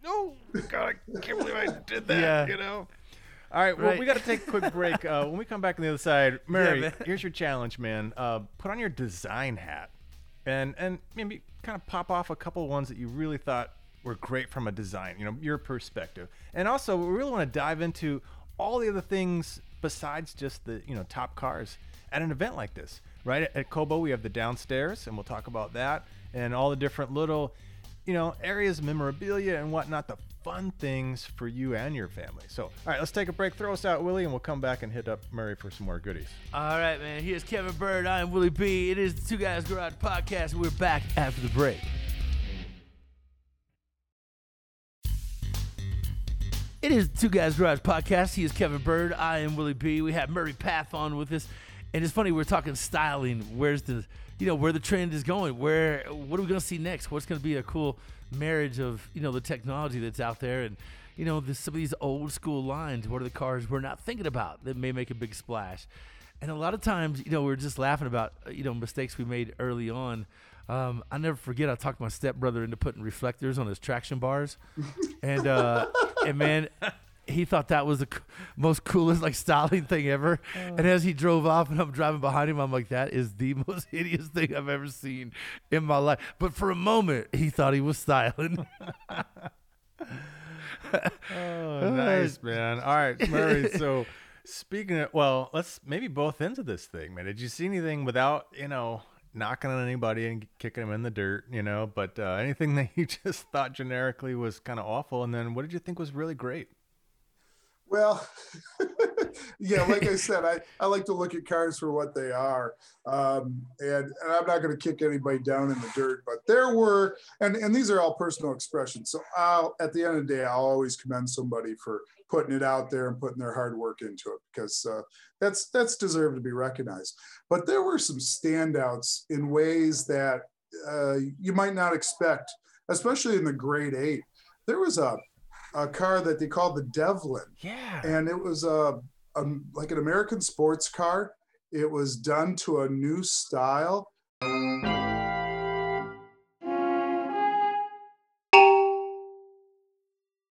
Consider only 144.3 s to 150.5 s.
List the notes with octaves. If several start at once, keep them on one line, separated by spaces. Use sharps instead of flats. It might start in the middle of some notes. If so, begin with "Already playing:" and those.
C3 D#6 C7 D7 D#7
A1 G4 F5 B5
C#4 F4
G#4
G4 G5 A#5 D#7 F7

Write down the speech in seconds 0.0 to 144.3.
No, God, I can't believe I did that. Yeah. You know. All right, well, Right. we got to take a quick break. Uh, when we come back on the other side, Mary, man. here's your challenge, man. Uh, put on your design hat, and and maybe kind of pop off a couple ones that you really thought were great from a design, you know, your perspective. And also, we really want to dive into all the other things besides just the you know top cars at an event like this, right? At Cobo, we have the downstairs, and we'll talk about that and all the different little you know, areas memorabilia and whatnot, the fun things for you and your family. So, all right, let's take a break. Throw us out, Willie, and we'll come back and hit up Murray for some more goodies. all right man here's kevin byrd i'm willie b it is the two guys garage podcast we're back after the break It is Two Guys Garage Podcast. He is Kevin Byrd. I am Willie B. We have Murray Pfaff on with us. And it's funny, we're talking styling. Where's the, you know, where the trend is going? Where, what are we going to see next? What's going to be a cool marriage of, you know, the technology that's out there and, you know, some of these old school lines. What are the cars we're not thinking about that may make a big splash? And a lot of times, you know, we're just laughing about, uh, you know, mistakes we made early on. Um, I never forget, I talked my stepbrother into putting reflectors on his traction bars. and, uh, and man, he thought that was the c- most coolest like styling thing ever. And as he drove off and I'm driving behind him, I'm like, that is the most hideous thing I've ever seen in my life. But for a moment, he thought he was styling. Oh, nice, man. All right, Murray. So, speaking of, well, let's maybe both into this thing, man. Did you see anything without, you know, knocking on anybody and kicking them in the dirt, you know, but uh, anything that you just thought generically was kind of awful? And then what did you think was really great? Well, yeah, like I said, I, I like to look at cars for what they are. Um, and, and I'm not going to kick anybody down in the dirt, but there were, and, and these are all personal expressions. So I'll, at the end of the day, I'll always commend somebody for putting it out there and putting their hard work into it because uh, that's, that's deserved to be recognized. But there were some standouts in ways that uh, you might not expect, especially in the Great Eight. There was a, a car that they called the Devlin Yeah. and it was a, a like an American sports car. It was done to a new style.